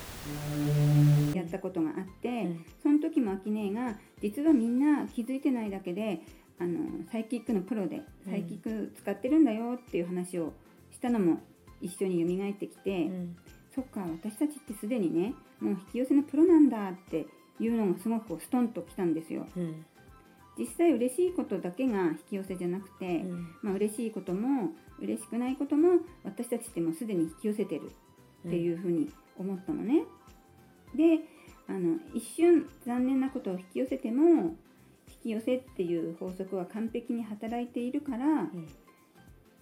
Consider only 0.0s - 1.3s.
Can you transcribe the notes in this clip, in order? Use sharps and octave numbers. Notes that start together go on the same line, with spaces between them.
D3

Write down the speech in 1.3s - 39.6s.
やったことがあって、うん。その時もアキネが実はみんな気づいてないだけであのサイキックのプロでサイキック使ってるんだよっていう話をしたのも一緒に蘇ってきて、うん。そっか私たちってすでにねもう引き寄せのプロなんだっていうのがすごくこうストンときたんですよ。うん。実際嬉しいことだけが引き寄せじゃなくて、うん。まあ嬉しいことも嬉しくないことも私たちってもうすでに引き寄せてるっていうふうに思ったのね。であの一瞬残念なことを引き寄せても引き寄せっていう法則は完璧に働いているからうん。